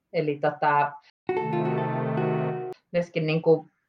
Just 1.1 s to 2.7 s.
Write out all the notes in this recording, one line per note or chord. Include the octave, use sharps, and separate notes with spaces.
F#4
C3 D#3 A3 A4
F4
F#4
A4
F#4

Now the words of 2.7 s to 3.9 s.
myöskin niin kuin